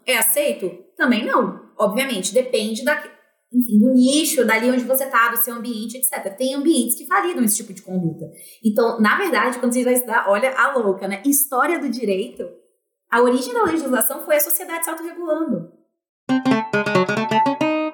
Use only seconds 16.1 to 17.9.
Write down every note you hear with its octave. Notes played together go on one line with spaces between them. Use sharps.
C4
C4
A3
G#3
G#3
F#3
G#3
A3
A3
C#4
D#4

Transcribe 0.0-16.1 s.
É aceito? Também não. Obviamente, depende da, enfim, do nicho, dali onde você está, do seu ambiente, etc. Tem ambientes que validam esse tipo de conduta. Então, na verdade, quando você vai estudar, olha a louca, né? História do direito, a origem da legislação foi a sociedade se autorregulando.